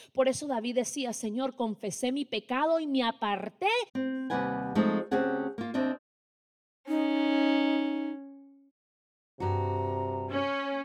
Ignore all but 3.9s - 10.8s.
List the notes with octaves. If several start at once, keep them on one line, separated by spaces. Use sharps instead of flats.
C4
D#2 C3 G3 B4 F#5 G#5
F3 G#3 A3 C4 D#4
D2 C4 C#4 G4 G#4 F#5
A#3 F4
D#2 C4 D4 D#5 E5
C#4 D#4
G2 C3 F#4 A#5
C#4